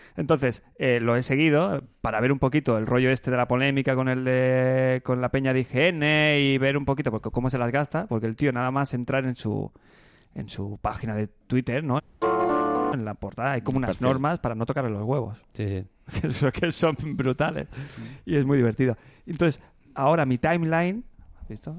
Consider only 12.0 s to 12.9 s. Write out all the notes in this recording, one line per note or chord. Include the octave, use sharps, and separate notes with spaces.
A2 F#3 A3 F4
F4
D4
B3